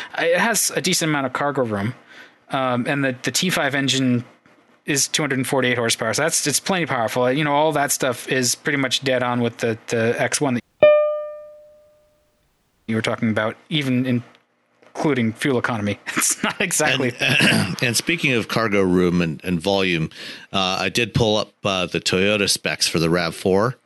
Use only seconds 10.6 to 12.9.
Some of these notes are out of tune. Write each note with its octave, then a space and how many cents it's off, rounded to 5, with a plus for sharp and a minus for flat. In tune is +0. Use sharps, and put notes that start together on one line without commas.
D5 +40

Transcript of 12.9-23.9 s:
you were talking about, even in including fuel economy. It's not exactly. And, and speaking of cargo room and, and volume, uh, I did pull up uh, the Toyota specs for the Rav4.